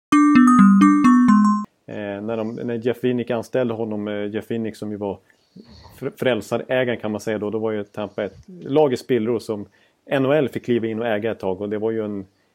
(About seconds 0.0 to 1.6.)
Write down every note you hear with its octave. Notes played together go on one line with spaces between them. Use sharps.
D4 D6
B3
D#6
G3
D4 D6
B3 C#6
G#3 C6
C6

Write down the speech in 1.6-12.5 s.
när, de, när Jeff Winnick anställde honom. Eh, Jeff Winnick som ju var frälsarägaren kan man säga då. Då var ju Tampa ett lag i spillror som NHL fick kliva in och äga ett tag. Och det var ju en,